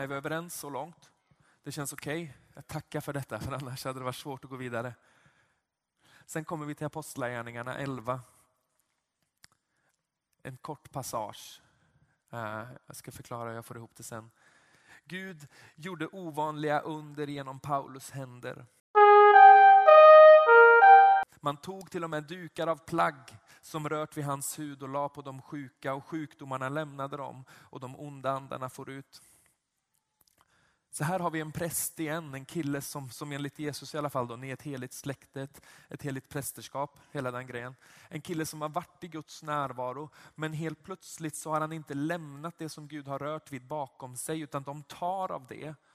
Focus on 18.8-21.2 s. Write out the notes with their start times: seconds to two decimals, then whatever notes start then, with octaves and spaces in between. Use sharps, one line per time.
18.96 G#4
19.34 G5
19.87 D#5
20.47 A#4
20.82 G5